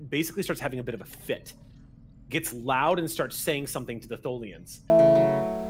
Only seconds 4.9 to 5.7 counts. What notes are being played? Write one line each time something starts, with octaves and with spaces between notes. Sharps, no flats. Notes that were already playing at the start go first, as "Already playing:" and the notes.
Already playing: E3 A3
C#3
F#3